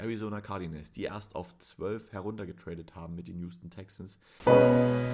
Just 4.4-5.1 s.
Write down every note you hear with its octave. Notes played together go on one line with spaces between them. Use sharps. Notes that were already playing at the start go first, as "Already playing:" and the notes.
B2 G#3 C#4 B4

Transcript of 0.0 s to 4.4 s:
Arizona Cardinals, die erst auf 12 heruntergetradet haben mit den Houston Texans,